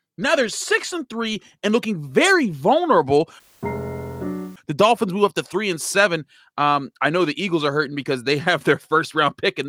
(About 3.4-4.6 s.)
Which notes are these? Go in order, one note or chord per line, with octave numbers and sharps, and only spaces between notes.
F1 G#3 A#5 C7
F#3 D4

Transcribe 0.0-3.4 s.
Now they're six and three and looking very vulnerable.